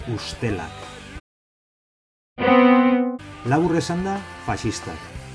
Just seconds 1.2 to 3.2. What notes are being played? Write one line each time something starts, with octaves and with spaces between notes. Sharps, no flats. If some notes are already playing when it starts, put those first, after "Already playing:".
B3 C4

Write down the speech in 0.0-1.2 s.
ustelak.